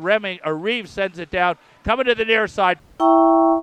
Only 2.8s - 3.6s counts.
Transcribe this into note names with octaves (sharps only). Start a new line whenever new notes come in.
E4 E5 G5 A#5 C#6